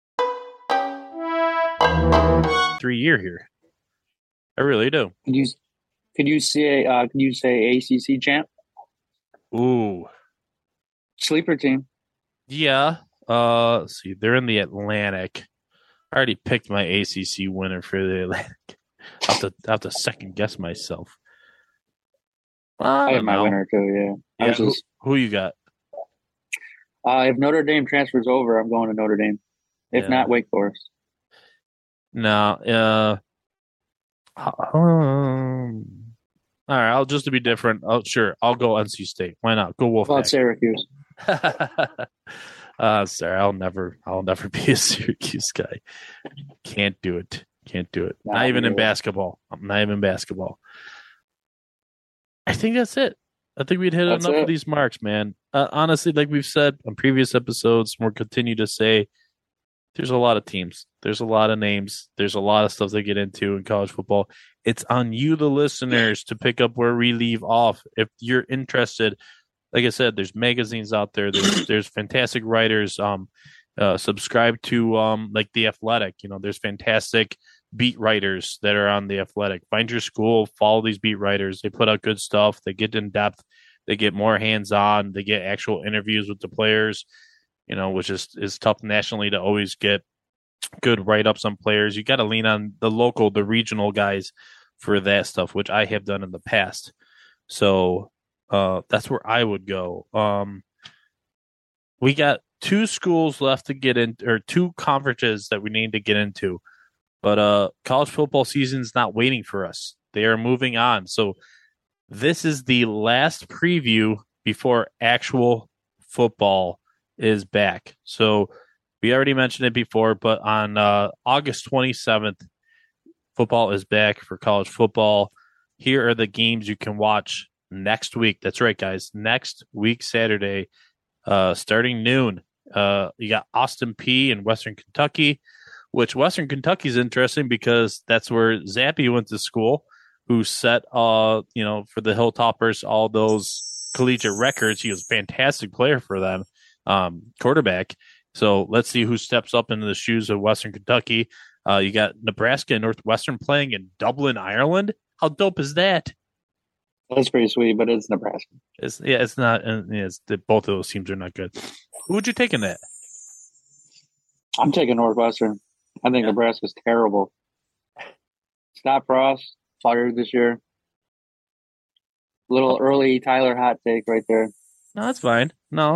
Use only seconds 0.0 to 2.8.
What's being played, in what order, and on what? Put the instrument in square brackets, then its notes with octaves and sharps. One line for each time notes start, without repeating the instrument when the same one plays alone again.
[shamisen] B4
C#4 G4
[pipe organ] E4
[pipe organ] D#2 E3 [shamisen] C5 F5 B5
[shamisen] G#3 E4 C5
[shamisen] D#3 [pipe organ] F#5 C#6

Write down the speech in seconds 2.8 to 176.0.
three year here. I really do. Could you could you say uh, could you say ACC champ Ooh, sleeper team? yeah. Uh, let's see, they're in the Atlantic. I already picked my ACC winner for the Atlantic. I have to, I have to second guess myself. I, I have don't my know. winner too. Yeah. Yeah, who, just- who you got? uh, if Notre Dame transfers over, I'm going to Notre Dame. If Yeah. not, Wake Forest. No, uh, um, all right. I'll just to be different. Oh, sure. I'll go NC State. Why not? Go Wolf. about Syracuse? uh, sorry, I'll never, I'll never be a Syracuse guy. Can't do it. Can't do it. Nah, not even in basketball. I'm not even in basketball. I think that's it. I think we'd hit That's enough it. of these marks, man. Uh, honestly, like we've said on previous episodes, we'll continue to say there's a lot of teams, there's a lot of names, there's a lot of stuff to get into in college football. It's on you, the listeners, to pick up where we leave off. If you're interested, like I said, there's magazines out there. There's there's fantastic writers. Um, uh, subscribe to um like the Athletic. You know, there's fantastic beat writers that are on the Athletic. Find your school, follow these beat writers. They put out good stuff. They get in depth. They get more hands on. They get actual interviews with the players. You know, which is is tough nationally to always get good write ups on players. You got to lean on the local, the regional guys for that stuff, which I have done in the past. So uh, that's where I would go. Um, we got two schools left to get in, or two conferences that we need to get into. But uh, college football season's not waiting for us. They are moving on. So this is the last preview before actual football is back. So we already mentioned it before, but on uh, August 27th, football is back for college football. Here are the games you can watch next week. That's right, guys. Next week, Saturday, uh, starting noon. Uh, you got Austin Peay in Western Kentucky, which Western Kentucky is interesting because that's where Zappe went to school, who set, uh, you know, for the Hilltoppers, all those collegiate records. He was a fantastic player for them, um, quarterback. So let's see who steps up into the shoes of Western Kentucky. Uh, you got Nebraska and Northwestern playing in Dublin, Ireland. How dope is that? That's pretty sweet, but it's Nebraska. It's yeah, it's not. Uh, yeah, it's, both of those teams are not good. Who would you take in that? I'm taking Northwestern. I think yeah. Nebraska's terrible. Scott Frost fired this year. Little early Tyler hot take right there. No, that's fine. No,